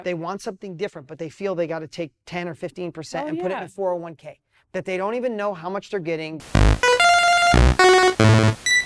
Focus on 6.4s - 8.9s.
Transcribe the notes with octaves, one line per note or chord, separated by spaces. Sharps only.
G#1
B4
F5
B1
F#4
A2
B6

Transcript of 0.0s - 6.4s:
they want something different, but they feel they got to take 10 or 15% Oh, and put it in a 401k. That they don't even know how much they're getting.